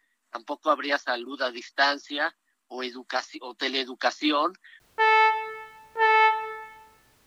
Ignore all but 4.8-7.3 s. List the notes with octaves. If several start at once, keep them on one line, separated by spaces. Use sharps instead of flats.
A4
A4